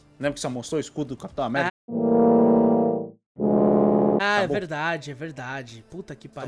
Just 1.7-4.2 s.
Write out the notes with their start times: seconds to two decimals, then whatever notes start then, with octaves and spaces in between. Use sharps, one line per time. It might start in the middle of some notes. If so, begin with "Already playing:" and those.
1.90 A2 E3 G3 A#3
3.37 D2 C3 F3 G#3